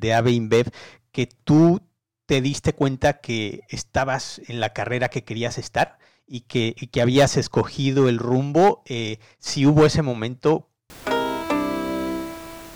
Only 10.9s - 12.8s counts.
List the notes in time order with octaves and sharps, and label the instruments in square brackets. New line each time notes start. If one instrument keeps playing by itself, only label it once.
[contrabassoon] C3 [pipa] G#3 A#4 [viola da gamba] E4
[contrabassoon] C2 [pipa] D4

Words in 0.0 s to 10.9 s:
de AVE InBev, que tú te diste cuenta que estabas en la carrera que querías estar y que, que habías escogido el rumbo? Eh, si hubo ese momento,